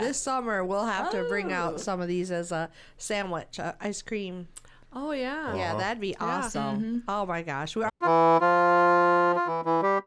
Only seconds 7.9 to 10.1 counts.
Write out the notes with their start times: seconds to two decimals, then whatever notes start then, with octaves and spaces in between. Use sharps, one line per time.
8.02 F4
8.05 E3 E4
8.41 F3 F4
9.36 F4
9.47 E3 E4
9.65 E3 E4
9.82 G3 G4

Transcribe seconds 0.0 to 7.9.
this summer we'll have to bring Oh. out some of these as a sandwich, uh, ice cream. Oh yeah. Yeah, uh-huh. that'd be awesome. Mm-hmm. Oh my gosh, we're Uh-huh.